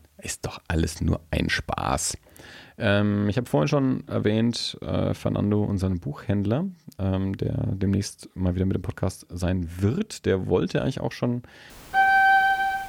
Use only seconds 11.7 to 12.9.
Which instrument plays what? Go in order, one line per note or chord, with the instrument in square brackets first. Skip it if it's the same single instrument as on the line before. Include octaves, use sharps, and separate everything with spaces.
[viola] G5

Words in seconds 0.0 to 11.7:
ist doch alles nur ein Spaß. Ähm, ich habe vorhin schon erwähnt, äh, Fernando, unseren Buchhändler, ähm, der demnächst mal wieder mit dem Podcast sein wird. Der wollte eigentlich auch schon